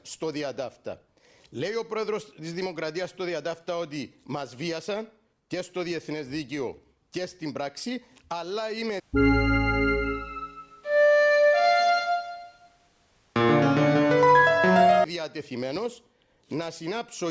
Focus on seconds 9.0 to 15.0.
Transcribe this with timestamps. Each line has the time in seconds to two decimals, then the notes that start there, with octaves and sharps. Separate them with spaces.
9.13 A1 C#4 G#4 F6 C7
10.02 E6
10.87 D5
11.55 F5
13.36 A#2
13.49 D3
13.62 C#4
13.77 D3
13.95 D3
14.11 B4
14.23 B5
14.35 G#6
14.47 E5
14.64 F#3
14.76 F5
14.89 D#5